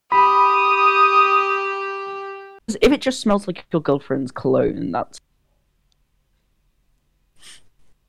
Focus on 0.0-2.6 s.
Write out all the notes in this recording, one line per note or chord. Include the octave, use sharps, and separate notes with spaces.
G4 B5 D#6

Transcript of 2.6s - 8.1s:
if it just smells like your girlfriend's cologne, that's